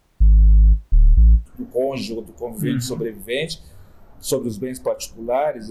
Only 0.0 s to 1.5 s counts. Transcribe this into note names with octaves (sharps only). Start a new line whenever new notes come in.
G#1
D1
A1